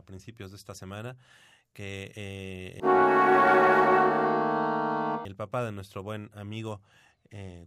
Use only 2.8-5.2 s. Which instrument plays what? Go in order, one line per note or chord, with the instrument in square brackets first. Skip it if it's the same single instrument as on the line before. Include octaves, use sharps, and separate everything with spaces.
[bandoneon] D#3 A3 A#3 [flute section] C#4 F#4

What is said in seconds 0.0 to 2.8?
principios de esta semana que eh,